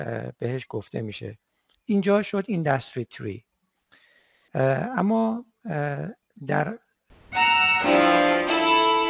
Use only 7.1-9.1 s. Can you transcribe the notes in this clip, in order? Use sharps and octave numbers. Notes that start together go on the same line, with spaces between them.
F#5 A#5 E6
G2 F3 E4
E4 A4